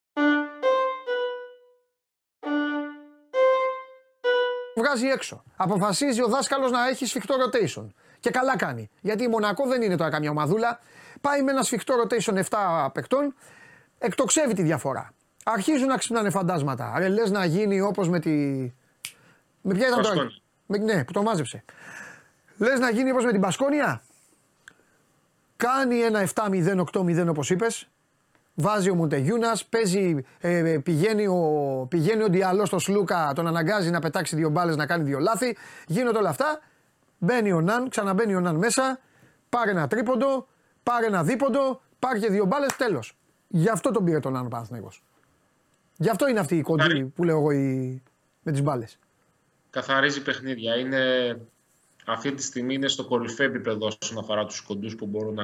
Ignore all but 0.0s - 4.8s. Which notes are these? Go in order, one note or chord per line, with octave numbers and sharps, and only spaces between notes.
D4
C5
B4
D4
C5
B4